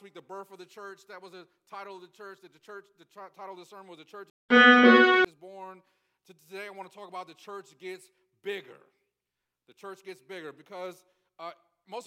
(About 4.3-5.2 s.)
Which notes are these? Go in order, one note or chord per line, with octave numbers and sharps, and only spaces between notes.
B3
F#4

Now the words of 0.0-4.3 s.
week, the birth of the church, that was the title of the church, that the church, the title of the sermon was The Church